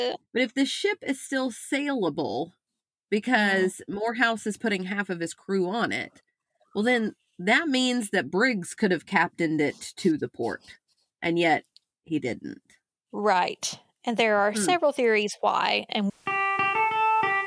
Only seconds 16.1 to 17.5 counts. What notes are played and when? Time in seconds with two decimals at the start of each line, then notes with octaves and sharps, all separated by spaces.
16.27 G4
16.59 G4
16.75 A4
16.91 A4
17.23 G4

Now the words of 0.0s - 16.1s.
But if the ship is still saleable mm-hmm. because Morehouse is putting half of his crew on it, well, then that means that Briggs could have captained it to the port, and yet he didn't. right. And there are Hmm. several theories why, and